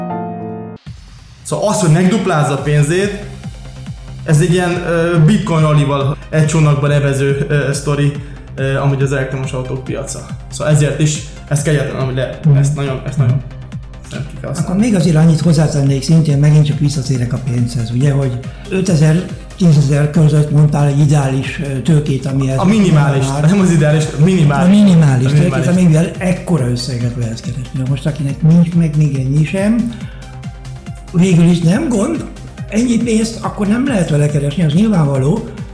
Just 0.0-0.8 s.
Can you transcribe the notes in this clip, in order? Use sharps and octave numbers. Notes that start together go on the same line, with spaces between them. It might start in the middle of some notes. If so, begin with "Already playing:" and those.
Already playing: F3 A#3 D#5 F#5
A2 F5 A5
A2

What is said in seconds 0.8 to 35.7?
Szóval az, hogy megduplázza a pénzét, ez egy ilyen uh, bitcoin alival egy csónakban nevező uh, sztori, uh, amúgy az elektromos autók piaca. Szóval ezért is, ez kegyetlen, hogy le, mm. ezt nagyon, ezt nagyon Akkor még azért annyit hozzátennék, szintén megint csak visszatérek a pénzhez, ugye, hogy 5000 tízezer között mondtál egy ideális tőkét, amihez... A minimális, már, nem az ideális, a minimális. A minimális, a minimális. tőkét, amivel ekkora összeget lehet keresni. Na most akinek nincs meg még ennyi sem, végül is nem gond, ennyi pénzt akkor nem lehet vele keresni, az nyilvánvaló,